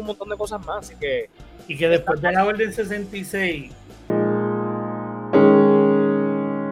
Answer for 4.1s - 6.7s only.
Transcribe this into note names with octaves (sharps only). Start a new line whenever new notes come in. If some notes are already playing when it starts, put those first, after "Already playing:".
Already playing: A#2 F3 G#3 D#4
D#3 G#3 C#4